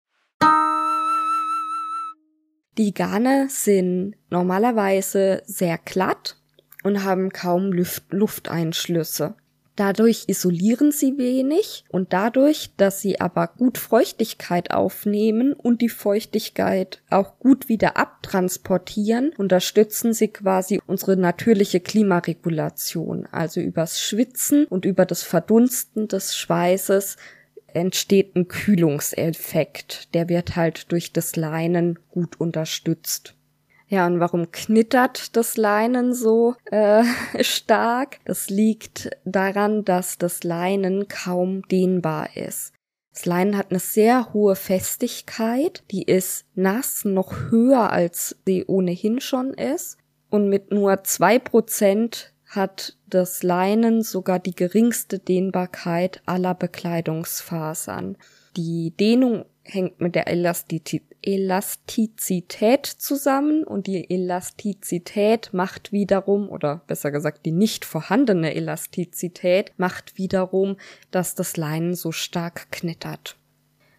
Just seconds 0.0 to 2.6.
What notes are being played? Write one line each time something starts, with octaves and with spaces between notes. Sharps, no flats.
D#4 E6